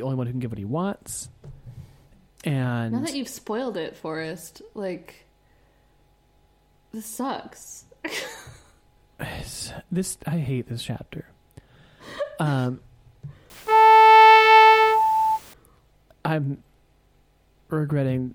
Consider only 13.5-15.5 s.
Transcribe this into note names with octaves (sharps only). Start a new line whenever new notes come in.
A4 A5